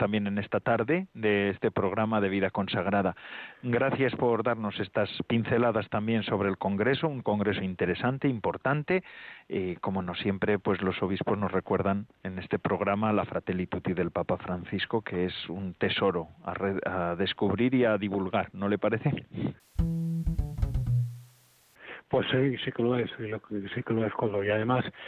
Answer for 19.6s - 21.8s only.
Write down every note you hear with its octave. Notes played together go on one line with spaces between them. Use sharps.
E3
E3
D3
D3
C#3
C3
B2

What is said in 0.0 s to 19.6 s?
también en esta tarde de este programa de Vida Consagrada. Gracias por darnos estas pinceladas también sobre el Congreso, un Congreso interesante, importante, como no siempre, pues los obispos nos recuerdan en este programa la Fratelli Tutti del Papa Francisco, que es un tesoro a, descubrir y a divulgar, ¿no le parece?